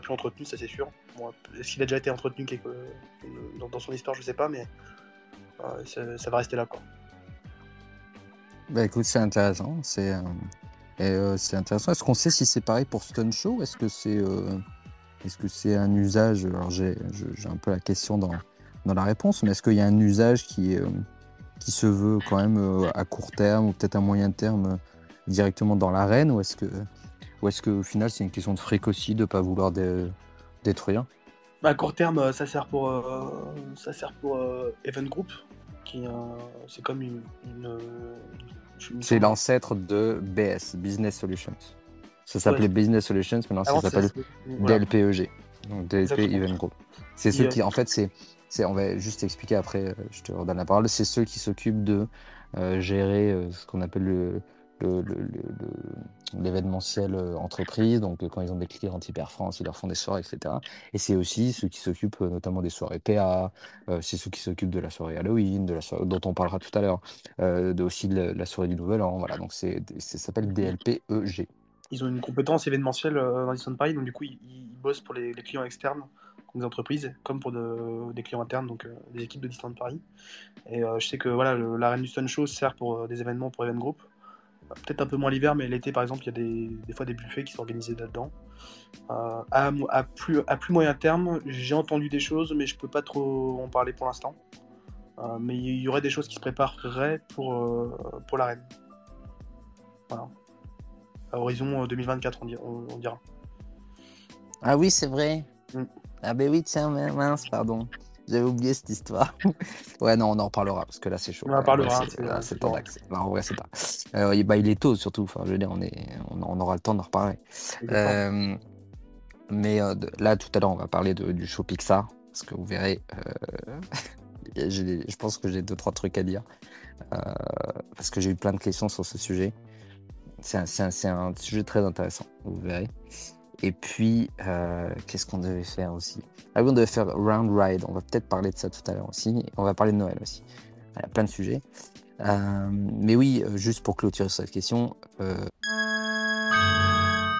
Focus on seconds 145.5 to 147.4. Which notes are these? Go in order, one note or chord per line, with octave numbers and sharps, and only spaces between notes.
A3 G#6
G1 F#2 D#6 G6 C#7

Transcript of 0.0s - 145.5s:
plus entretenu Ça, c'est sûr. est-ce qu'il a déjà été entretenu quelque, dans, son histoire Je sais pas, mais ça, va rester là. Quoi. Bah écoute, c'est intéressant. C'est intéressant. Est-ce qu'on sait si c'est pareil pour Stone Show? Est-ce que c'est est-ce un usage? Alors j'ai un peu la question dans dans la réponse, mais est-ce qu'il y a un usage qui, euh, qui se veut quand même euh, à court terme ou peut-être à moyen terme euh, directement dans l'arène ou est-ce que ou est-ce qu'au final c'est une question de fric aussi de ne pas vouloir détruire? Bah, À court terme, ça sert pour, ça sert pour Event Group, qui c'est comme une. c'est l'ancêtre de BS, Business Solutions. Ça s'appelait Business Solutions, maintenant ça s'appelle DLPEG, donc DLP Event Group. C'est ceux qui, en fait, c'est on va juste expliquer après, euh, je te redonne la parole, c'est ceux qui s'occupent de euh, gérer euh, ce qu'on appelle le, l'événementiel entreprise. Donc, quand ils ont des clients anti-Hyper France, ils leur font des soirées, etc. Et c'est aussi ceux qui s'occupent notamment des soirées PA, c'est ceux qui s'occupent de la soirée Halloween, de la soirée, dont on parlera tout à l'heure, aussi de la, soirée du Nouvel An. Voilà, donc ça s'appelle DLPEG. Ils ont une compétence événementielle dans Disneyland Paris, donc du coup, ils, bossent pour les, clients externes des entreprises, comme pour des clients internes, donc euh, des équipes de Disneyland Paris. Et euh, je sais que voilà, du Stone Show sert pour euh, des événements pour Event Group. Peut-être un peu moins l'hiver, mais l'été par exemple, il y a des, des fois des buffets qui sont organisés là-dedans. À, à, plus, à plus moyen terme, j'ai entendu des choses, mais je peux pas trop en parler pour l'instant. mais il y aurait des choses qui se prépareraient pour, pour l'arène. Voilà. À horizon 2024, on, on, dira. Ah oui, c'est vrai. Mm. Ah ben oui, tiens, mince, pardon. J'avais oublié cette histoire. ouais, non, on en reparlera parce que là, c'est chaud. On en parlera. C'est temps d'accès. en vrai, c'est pas. Euh, bah, il est tôt surtout. Enfin, je veux dire, on, est... on, aura le temps d'en reparler. Euh, mais euh, là, tout à l'heure, on va parler de, du show Pixar parce que vous verrez. je pense que j'ai deux, trois trucs à dire parce que j'ai eu plein de questions sur ce sujet. C'est un, un, un, sujet très intéressant, vous verrez. Et puis, qu'est-ce qu'on devait faire aussi? Ah oui, on devait faire Round Ride. On va peut-être parler de ça tout à l'heure aussi. On va parler de Noël aussi. Il y a plein de sujets. mais oui, juste pour clôturer cette question,